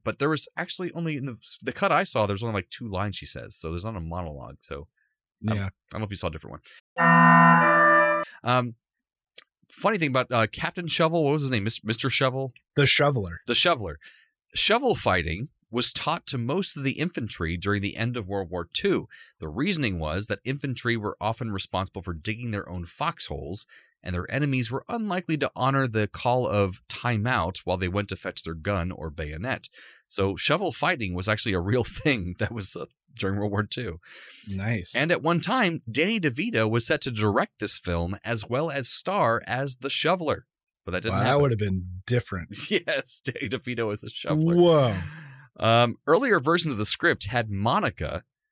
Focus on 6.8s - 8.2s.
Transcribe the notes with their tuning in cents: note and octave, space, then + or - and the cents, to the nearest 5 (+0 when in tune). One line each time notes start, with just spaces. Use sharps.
E3 +45 B3 -15 A#5 -35
E4 +0 D5 +20